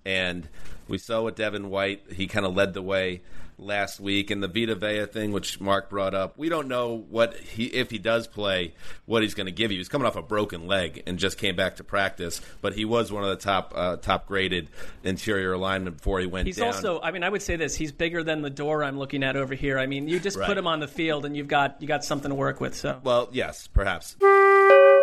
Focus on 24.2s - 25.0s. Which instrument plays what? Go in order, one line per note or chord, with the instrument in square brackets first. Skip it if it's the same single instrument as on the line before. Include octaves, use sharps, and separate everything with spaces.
[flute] G4
[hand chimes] C#5